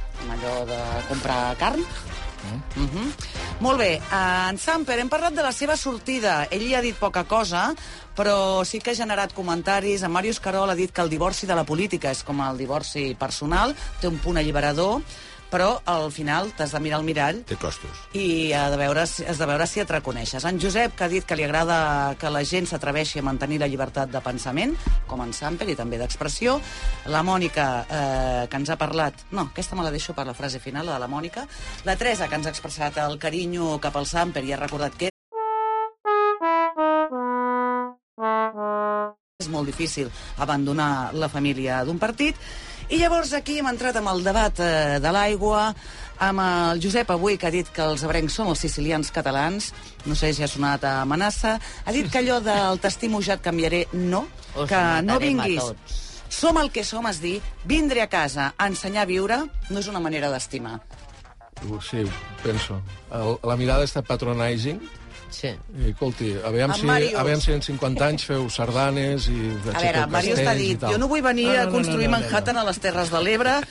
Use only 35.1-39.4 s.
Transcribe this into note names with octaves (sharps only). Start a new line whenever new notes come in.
A4
G#4
E4
D#4
B3
A3
G#3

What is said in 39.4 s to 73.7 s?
és molt difícil abandonar la família d'un partit. I llavors aquí hem entrat amb el debat eh, de l'aigua, amb el Josep avui, que ha dit que els abrencs són els sicilians catalans, no sé si ha sonat a amenaça, ha dit que allò del t'estimo ja et canviaré, no, Us que no vinguis. tots. Som el que som, es dir, vindre a casa a ensenyar a viure no és una manera d'estimar. Sí, penso. El, la mirada està patronizing. Sí. I, escolti, aviam si, aviam si en 50 anys feu sardanes i... A veure, Màrius t'ha dit, jo no vull venir No, no, a no, construir no, no, no, Manhattan a les Terres de l'Ebre,